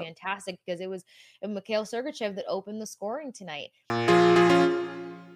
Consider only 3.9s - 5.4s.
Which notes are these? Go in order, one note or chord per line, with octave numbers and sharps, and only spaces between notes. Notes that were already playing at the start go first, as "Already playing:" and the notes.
Already playing: A#2
F3 F4 G#4
F3 F4 G#4
C#4 F4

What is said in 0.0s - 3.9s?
fantastic because it was Mikhail Sergachev that opened the scoring tonight.